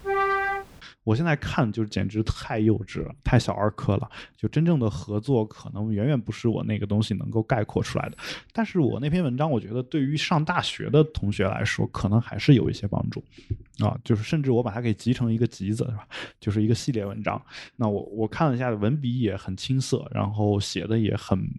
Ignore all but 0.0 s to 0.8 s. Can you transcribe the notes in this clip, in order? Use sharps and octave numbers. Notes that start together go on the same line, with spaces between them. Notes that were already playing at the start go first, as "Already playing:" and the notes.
G4